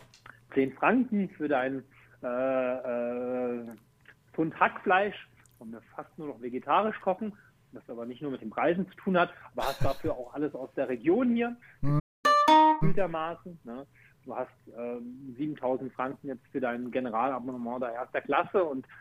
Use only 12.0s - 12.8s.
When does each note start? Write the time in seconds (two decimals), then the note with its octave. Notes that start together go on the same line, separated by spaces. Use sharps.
12.25 D5
12.48 D#4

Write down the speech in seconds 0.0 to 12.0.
10 Franken für dein äh, äh, Pfund Hackfleisch und wir fast nur noch vegetarisch kochen, das aber nicht nur mit den Preisen zu tun hat, aber hast dafür auch alles aus der Region hier, mhm.